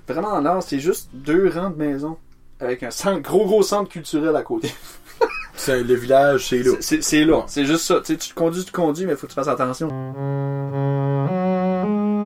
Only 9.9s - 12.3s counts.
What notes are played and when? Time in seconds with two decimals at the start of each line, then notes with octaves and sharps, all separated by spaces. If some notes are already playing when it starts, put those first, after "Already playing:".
Already playing: C3
10.15 C#3
10.72 C#3
11.28 F#3
11.83 G#3